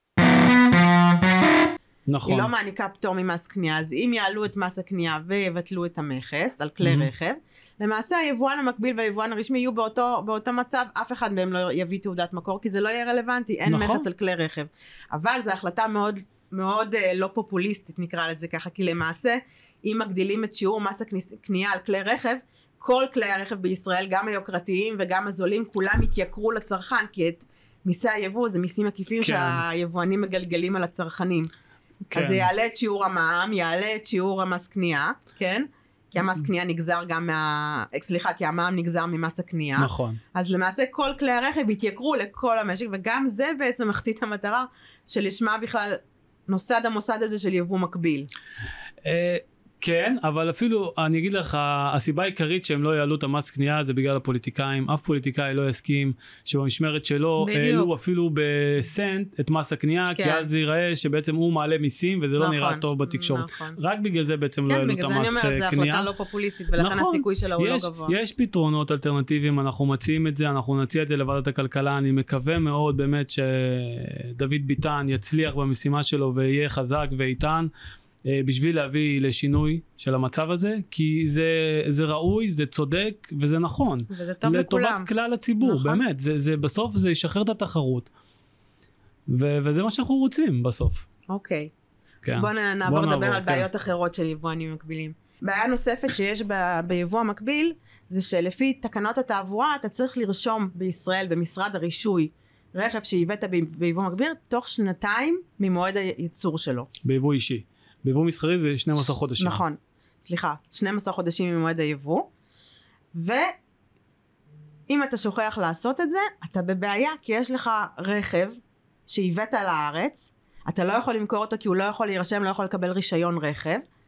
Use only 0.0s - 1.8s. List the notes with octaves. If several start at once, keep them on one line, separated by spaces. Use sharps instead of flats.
F3 B3
B3
F3
F#3
D#4 F4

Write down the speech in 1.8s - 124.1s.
נכון, היא לא מעניקה פטור ממס קנייה, אז אם יעלו את מס הקנייה ויבטלו את המכס על כלי Mhm. רכב, למעשה היבואן המקביל והיבואן הרשמי יהיו באותו, באותו מצב, אף אחד מהם לא יביא תעודת מקור, כי זה לא יהיה רלוונטי, אין נכון. מכס על כלי רכב. אבל זו החלטה מאוד מאוד אה, לא פופוליסטית נקרא לזה ככה, כי למעשה אם מגדילים את שיעור מס הקנייה על כלי רכב, כל כלי הרכב בישראל, גם היוקרתיים וגם הזולים, כולם יתייקרו לצרכן, כי את מיסי היבוא זה מיסים עקיפים כן. שהיבואנים מגלגלים על הצרכנים. כן. אז זה יעלה את שיעור המע"מ, יעלה את שיעור המס קנייה, כן? כי המס קנייה נגזר גם מה... סליחה, כי המע"מ נגזר ממס הקנייה. נכון. אז למעשה כל כלי הרכב יתייקרו לכל המשק, וגם זה בעצם מחטיא המטרה שלשמה בכלל נוסד המוסד הזה של יבוא מקביל. כן, אבל אפילו, אני אגיד לך, הסיבה העיקרית שהם לא יעלו את המס קנייה זה בגלל הפוליטיקאים. אף פוליטיקאי לא יסכים שבמשמרת שלו בדיוק. העלו אפילו בסנט את מס הקנייה, כי כן. אז זה ייראה שבעצם הוא מעלה מיסים וזה לא נכון, נראה טוב בתקשורת. נכון. רק בגלל זה בעצם לא כן, העלו את בגלל זה אני המס אומרת, זו אה, קנייה. החלטה לא פופוליסטית, ולכן נכון, הסיכוי שלה הוא יש, לא גבוה. יש פתרונות אלטרנטיביים, אנחנו מציעים את זה, אנחנו נציע את זה לוועדת הכלכלה, אני מקווה מאוד באמת שדוד ביטן יצליח במשימה שלו ויהיה חזק ואיתן. אה, בשביל להביא לשינוי של המצב הזה, כי זה, זה ראוי, זה צודק וזה נכון. וזה טוב לכולם. לטובת כלל הציבור, נכון. באמת, זה, זה בסוף זה ישחרר את התחרות. ו, וזה מה שאנחנו רוצים בסוף. אוקיי. כן. בוא נעבור לדבר על כן. בעיות אחרות של יבואנים מקבילים. בעיה נוספת שיש ב- ביבוא המקביל זה שלפי תקנות התעבורה אתה צריך לרשום בישראל במשרד הרישוי רכב שייבאת ב- ביבוא מקביל תוך שנתיים ממועד הייצור שלו. ביבוא אישי. ביבוא מסחרי זה 12 חודשים. נכון, סליחה, 12 חודשים ממועד היבוא. ואם אתה שוכח לעשות את זה, אתה בבעיה כי יש לך רכב שהבאת לארץ, אתה לא יכול למכור אותו כי הוא לא יכול להירשם, לא יכול לקבל רישיון רכב,